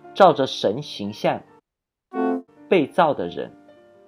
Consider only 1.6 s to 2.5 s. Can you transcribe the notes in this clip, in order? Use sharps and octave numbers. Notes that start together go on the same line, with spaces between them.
A3 C4 F4 F#4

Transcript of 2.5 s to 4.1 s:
被造的人。